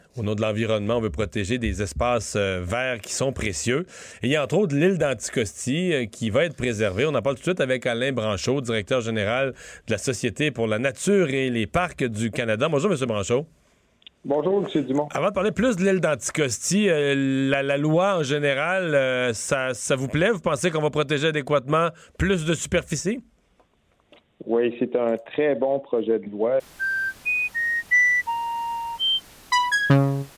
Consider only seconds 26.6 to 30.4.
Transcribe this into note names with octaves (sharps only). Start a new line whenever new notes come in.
G6
D#7
A#6
B6
A#5
G7
B5
G#6
C#3